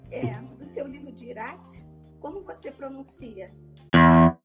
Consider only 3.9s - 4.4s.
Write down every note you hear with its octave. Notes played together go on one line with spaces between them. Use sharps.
E2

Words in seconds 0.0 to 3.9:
É, o seu livro Dirat, como você pronuncia?